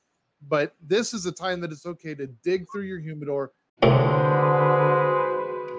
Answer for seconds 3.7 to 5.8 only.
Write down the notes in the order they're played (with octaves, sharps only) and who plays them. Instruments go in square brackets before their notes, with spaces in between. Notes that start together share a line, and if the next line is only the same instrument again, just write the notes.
[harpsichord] C2 A2 [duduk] D3 [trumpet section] G#3 C5 [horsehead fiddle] F#4 B4